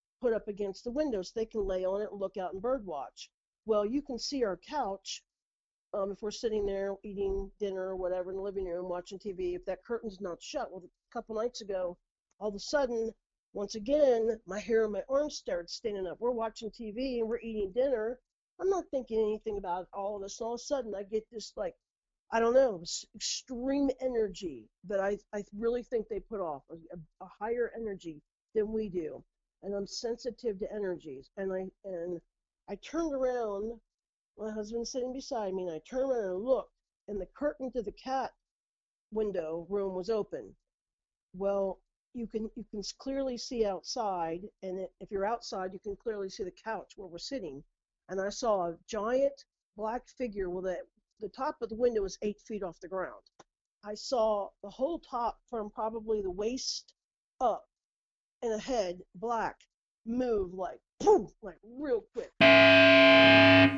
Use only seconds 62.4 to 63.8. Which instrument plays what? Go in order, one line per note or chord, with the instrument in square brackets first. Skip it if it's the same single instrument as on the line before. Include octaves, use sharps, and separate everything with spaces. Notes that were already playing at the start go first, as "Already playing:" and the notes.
[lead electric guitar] C#4 E5